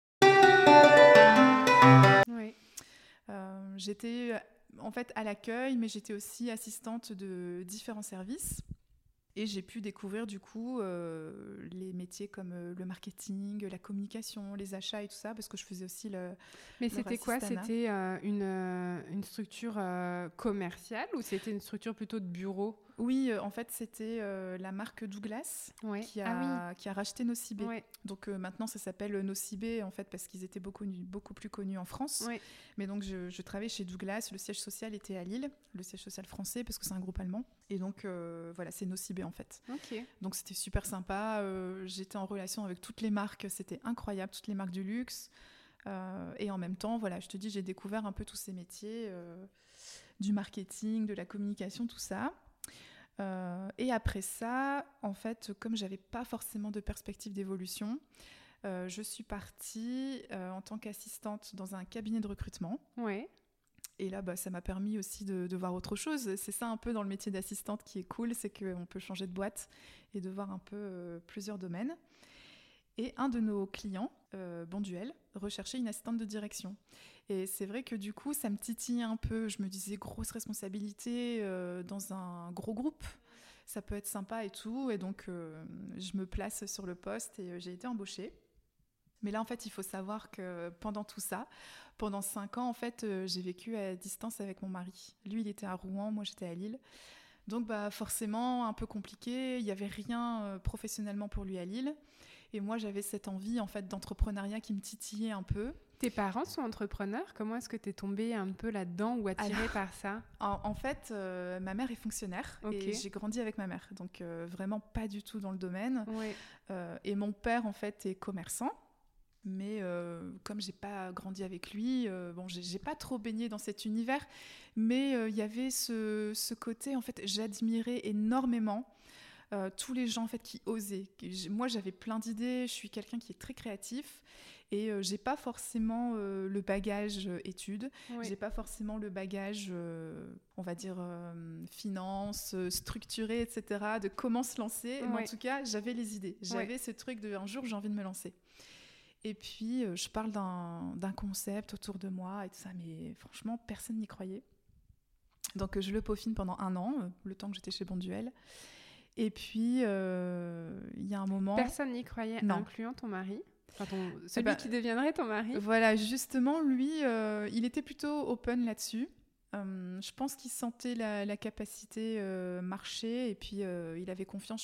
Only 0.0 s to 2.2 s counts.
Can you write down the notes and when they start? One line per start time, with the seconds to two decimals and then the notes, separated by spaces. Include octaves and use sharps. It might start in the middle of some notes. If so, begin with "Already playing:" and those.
0.22 G4
0.43 F#4
0.66 D4
0.83 D5
0.97 B4
1.15 A3
1.36 C4
1.67 B4
1.82 C3
2.03 G3